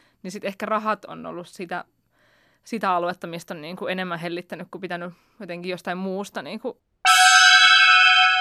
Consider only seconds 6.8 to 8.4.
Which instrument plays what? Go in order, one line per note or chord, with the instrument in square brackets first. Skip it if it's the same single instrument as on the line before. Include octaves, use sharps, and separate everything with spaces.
[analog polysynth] F#5 E6 G6 G#6 D#7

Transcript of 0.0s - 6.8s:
niin sitten ehkä rahat on ollut sitä sitä aluetta, mistä on niin kuin enemmän hellittänyt kuin pitänyt jotenkin jostain muusta niin kuin